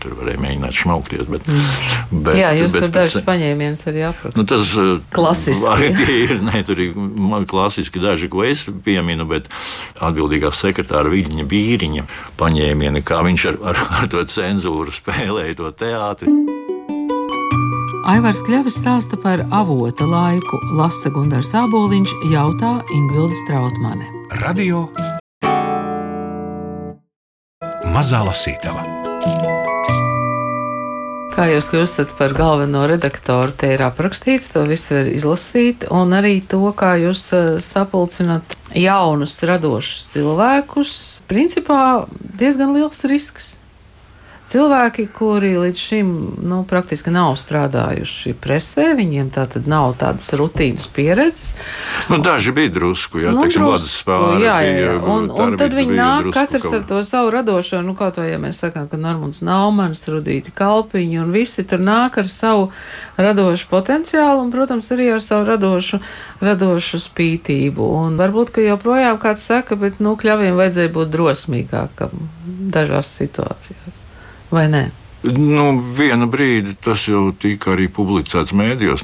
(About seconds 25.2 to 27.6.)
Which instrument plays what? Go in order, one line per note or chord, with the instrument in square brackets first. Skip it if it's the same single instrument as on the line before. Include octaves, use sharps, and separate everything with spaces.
[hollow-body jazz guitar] F2 D3 G#3 F#4 F#5 G5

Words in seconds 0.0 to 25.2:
Tur varēja mēģināt šmaukties. Bet, mm. bet, Jā, jūs bet, tur dažus paņēmienus arī aprakstījāt. Nu, tas eh, klasiski. ir, ne, tur ir klasiski daži, ko es pieminu, bet atbildīgā sekretāra Viļņa Vīriņa paņēmieni, kā viņš ar, ar, ar to cenzūru spēlēja to teātri. Aivars Kļavis stāsta par avota laiku, lasa Gunārs Aboliņš, jautā Ingvilda Strautmane. Radio